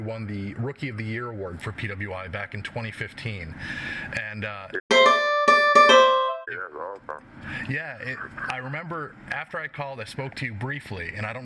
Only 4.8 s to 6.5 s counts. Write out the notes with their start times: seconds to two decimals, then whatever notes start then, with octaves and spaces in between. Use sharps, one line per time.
4.91 C5 E5
5.06 D5
5.48 D5
5.75 D5
5.89 C5 E5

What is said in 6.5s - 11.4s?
awesome. yeah, it, I remember after I called, I spoke to you briefly, and I don't